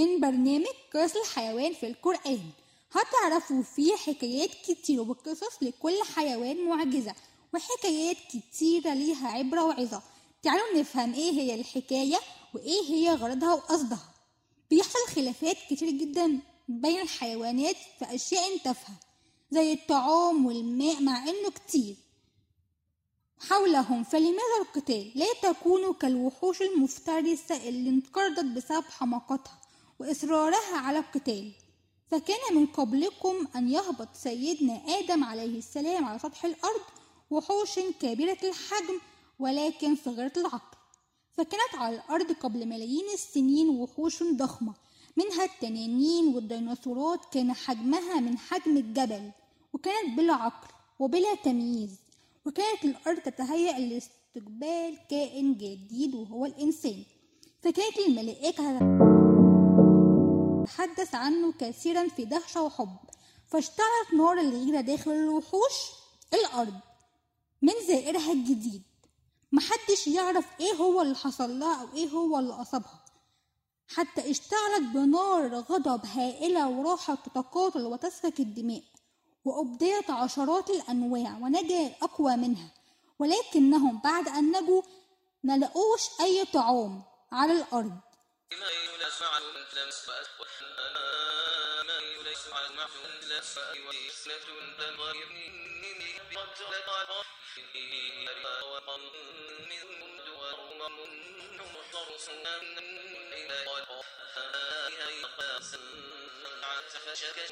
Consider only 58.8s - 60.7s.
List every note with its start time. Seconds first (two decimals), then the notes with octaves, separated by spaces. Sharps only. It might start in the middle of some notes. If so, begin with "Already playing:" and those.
Already playing: F#2
59.00 D#3 F#3 A3
59.39 F#2
59.77 D#3 F#3 A3
60.16 F#2